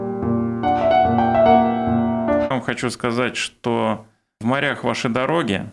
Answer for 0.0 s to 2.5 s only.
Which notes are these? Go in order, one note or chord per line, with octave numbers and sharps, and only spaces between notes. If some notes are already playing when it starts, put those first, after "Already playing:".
Already playing: A#2 G3
A#2
D4 F#5
E5
F#5
A#2
G5
E5
A#3 F#5
A#2
D4